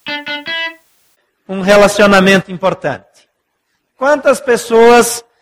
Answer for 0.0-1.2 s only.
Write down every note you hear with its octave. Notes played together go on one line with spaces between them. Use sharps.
D4
D4
E4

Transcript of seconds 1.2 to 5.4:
um relacionamento importante? Quantas pessoas